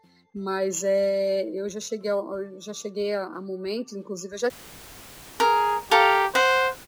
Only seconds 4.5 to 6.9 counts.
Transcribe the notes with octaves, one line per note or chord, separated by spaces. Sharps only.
G#4 A#4
G4 A4 A#4 F5
C5 F#5